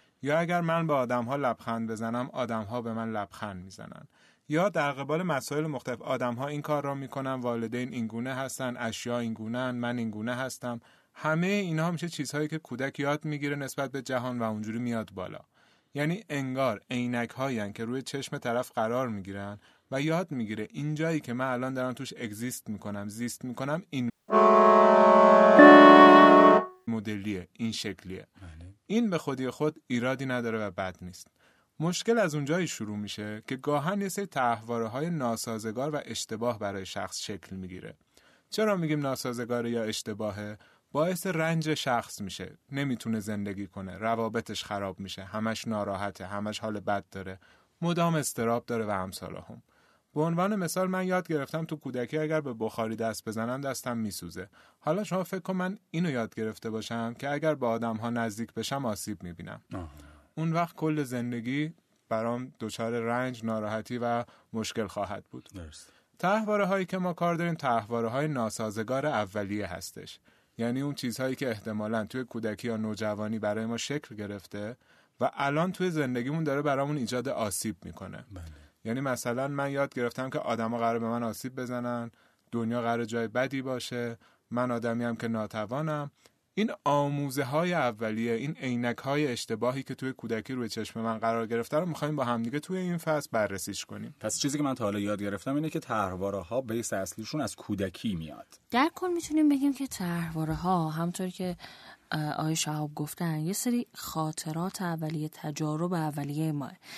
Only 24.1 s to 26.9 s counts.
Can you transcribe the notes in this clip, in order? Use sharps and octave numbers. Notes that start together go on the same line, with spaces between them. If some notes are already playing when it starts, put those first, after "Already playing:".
F#3 G#3 A3
D4 F#4 D5 A6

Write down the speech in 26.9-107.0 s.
مدلیه این شکلیه. بله. این به خودی خود ایرادی نداره و بد نیست. مشکل از اونجایی شروع میشه که گاهن یه سری تحواره های ناسازگار و اشتباه برای شخص شکل می‌گیره. چرا میگیم ناسازگار یا اشتباهه؟ باعث رنج شخص میشه. نمی‌تونه زندگی کنه. روابطش خراب میشه. همش ناراحته. همش حال بد داره. مدام استراب داره و همساله هم. به عنوان مثال من یاد گرفتم تو کودکی اگر به بخاری دست بزنم دستم میسوزه. حالا شما فکر کن من اینو یاد گرفته باشم که اگر با آدم ها نزدیک بشم آسیب می‌بینم. اون وقت کل زندگی برام دچار رنج ناراحتی و مشکل خواهد بود. درست تحواره هایی که ما کار داریم تحواره های ناسازگار اولیه هستش. یعنی اون چیزهایی که احتمالا توی کودکی یا نوجوانی برای ما شکل گرفته و الان توی زندگیمون داره برامون ایجاد آسیب می‌کنه. بله. یعنی مثلا من یاد گرفتم که آدما قرار به من آسیب بزنن دنیا قرار جای بدی باشه من آدمی هم که ناتوانم. این آموزه های اولیه این عینک های اشتباهی که توی کودکی روی چشم من قرار گرفته رو می‌خوایم با همدیگه توی این فصل بررسیش کنیم. پس چیزی که من تا حالا یاد گرفتم اینه که طرحواره ها بیس اصلیشون از کودکی میاد. در کل می‌تونیم بگیم که طرحواره ها همطور که آقای شهاب گفتن یه سری خاطرات اولیه تجارب اولیه ما.